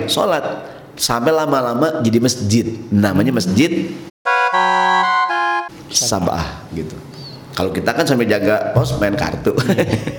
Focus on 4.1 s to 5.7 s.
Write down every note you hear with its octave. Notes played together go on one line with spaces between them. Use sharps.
B4 C#5 F5 F#5
F#3 C#5 G5 B5
F#5 C6
F4 G#5